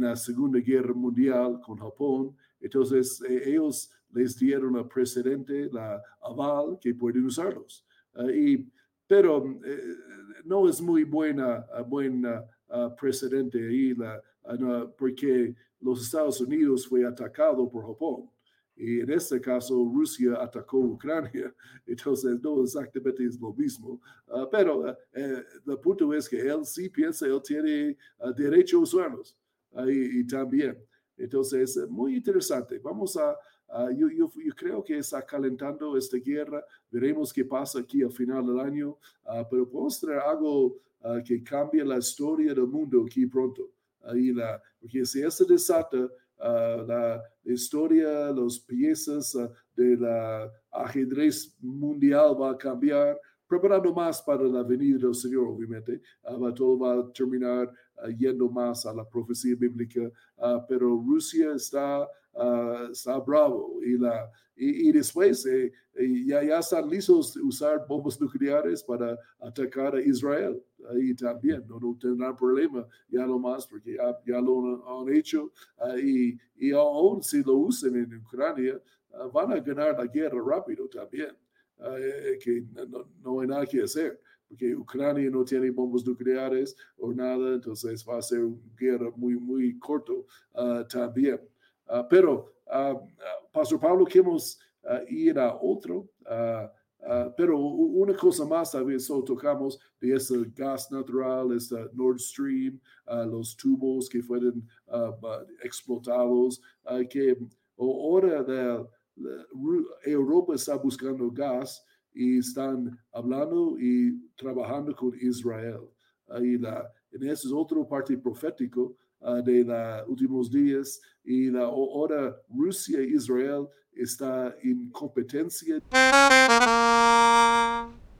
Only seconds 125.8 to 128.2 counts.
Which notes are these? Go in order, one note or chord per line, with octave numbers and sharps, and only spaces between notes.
C4
C#4
C4
A#3
B3
A#3